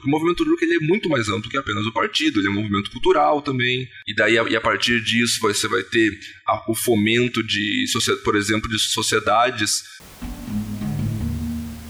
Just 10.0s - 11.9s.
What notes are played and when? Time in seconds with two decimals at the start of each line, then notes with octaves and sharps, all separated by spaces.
10.22 B3 D4
10.47 G#2 G#3
10.81 G#2 D3
10.99 A2
11.20 D#2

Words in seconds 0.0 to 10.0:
O movimento RUK ele é muito mais amplo que apenas o partido, ele é um movimento cultural também. E daí e a partir disso você vai ter o fomento de, por exemplo, de sociedades